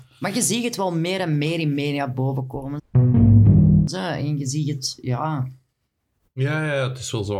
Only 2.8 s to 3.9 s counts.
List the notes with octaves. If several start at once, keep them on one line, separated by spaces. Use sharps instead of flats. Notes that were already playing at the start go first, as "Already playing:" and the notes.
B2
A#1 G#2 A#3
A#1 F#2 D#3 G3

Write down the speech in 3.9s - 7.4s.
Zo. En je ziet het, ja... Ja, ja, het is wel zo.